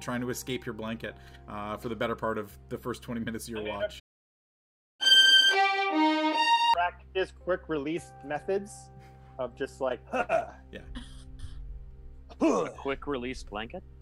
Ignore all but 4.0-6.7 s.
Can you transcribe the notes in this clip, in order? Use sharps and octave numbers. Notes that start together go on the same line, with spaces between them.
G6
G4
D#4
A#5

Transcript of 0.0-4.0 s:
trying to escape your blanket uh for the better part of the first 20 minutes of your I'm gonna watch